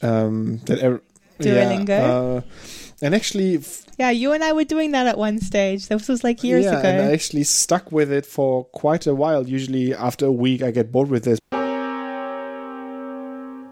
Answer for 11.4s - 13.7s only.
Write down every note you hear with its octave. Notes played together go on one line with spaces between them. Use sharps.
C4 G4 A#4 C#5 G#5 A#5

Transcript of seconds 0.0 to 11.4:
Um, that ev- Duolingo? Yeah, uh, and actually, f- yeah. You and I were doing that at one stage. This was like years yeah, ago. and I actually stuck with it for quite a while. Usually, after a week, I get bored with this.